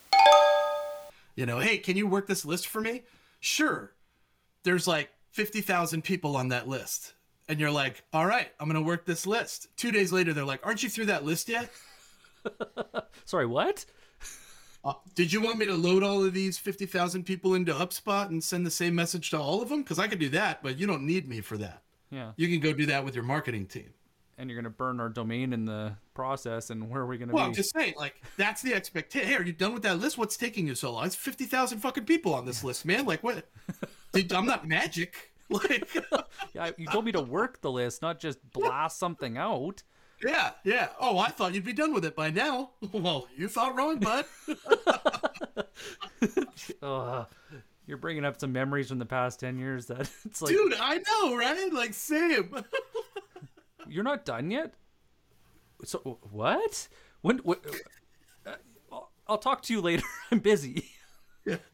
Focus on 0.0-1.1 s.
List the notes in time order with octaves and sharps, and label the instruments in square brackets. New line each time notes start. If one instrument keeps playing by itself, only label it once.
[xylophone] G5
A5
D5
D#6